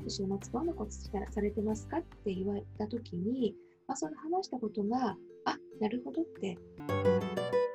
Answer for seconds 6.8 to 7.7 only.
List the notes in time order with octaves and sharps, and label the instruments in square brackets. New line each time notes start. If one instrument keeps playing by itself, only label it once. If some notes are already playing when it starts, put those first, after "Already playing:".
Already playing: [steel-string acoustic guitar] D3
G2 C#5
F#3 B4
E2 A4
B2 D5
B4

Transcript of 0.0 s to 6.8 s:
って週末どんなことされてますか？って言われたときに、まあ、その話したことが、あ、なるほどって、